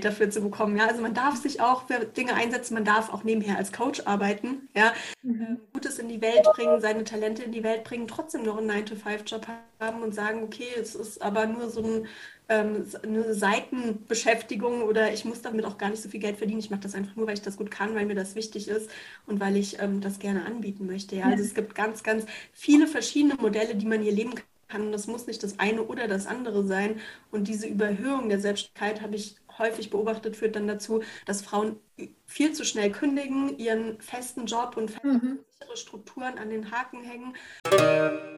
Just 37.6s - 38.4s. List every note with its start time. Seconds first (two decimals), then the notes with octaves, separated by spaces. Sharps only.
37.65 E3
37.72 G3
37.78 D#3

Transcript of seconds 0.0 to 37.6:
dafür zu bekommen. Ja, also man darf sich auch für Dinge einsetzen, man darf auch nebenher als Coach arbeiten, ja, mhm. Ähm, Gutes in die Welt bringen, seine Talente in die Welt bringen, trotzdem noch einen 9-to-5-Job haben und sagen, okay, es ist aber nur so ein, ähm, eine Seitenbeschäftigung oder ich muss damit auch gar nicht so viel Geld verdienen. Ich mache das einfach nur, weil ich das gut kann, weil mir das wichtig ist und weil ich ähm, das gerne anbieten möchte. Ja, also es gibt ganz, ganz viele verschiedene Modelle, die man hier leben kann kann. Das muss nicht das eine oder das andere sein. Und diese Überhöhung der Selbstständigkeit habe ich häufig beobachtet, führt dann dazu, dass Frauen viel zu schnell kündigen, ihren festen Job und feste mhm. Strukturen an den Haken hängen,